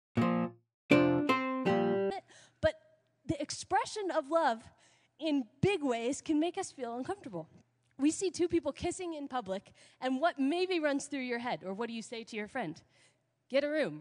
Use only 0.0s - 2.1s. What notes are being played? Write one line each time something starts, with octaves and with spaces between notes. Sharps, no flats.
A#2 F3
F2 C3 F3 D4 D5
C4 C5
A#2 F3 G3 G4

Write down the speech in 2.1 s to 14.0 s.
it, but the expression of love in big ways can make us feel uncomfortable. We see two people kissing in public, and what maybe runs through your head, or what do you say to your friend? Get a room,